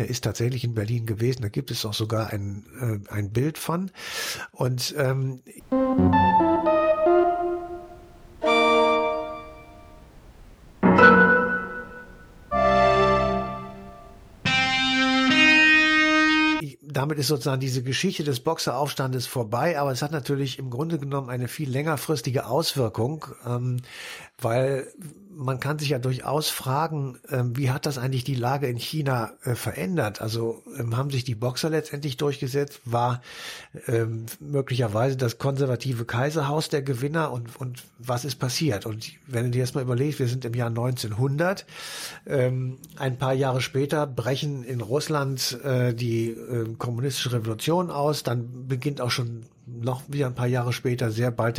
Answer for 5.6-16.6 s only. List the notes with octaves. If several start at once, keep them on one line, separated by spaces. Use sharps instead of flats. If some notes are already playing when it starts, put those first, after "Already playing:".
C4
F#2
A5
E4
D#5
F4
A#3 D#4 D6
B1 F#2
A#3 B4 E6 F#6
C2 G3 D5 E5 F5 A5
C4
D#4